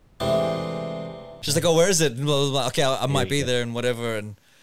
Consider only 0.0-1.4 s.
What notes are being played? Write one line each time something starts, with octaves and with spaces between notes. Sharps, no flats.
C3 E3 G#3 A3 D4 G4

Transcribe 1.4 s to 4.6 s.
She's like, "Oh, where is it?" Blah, blah, blah. Okay, I, I might be go. there and whatever. And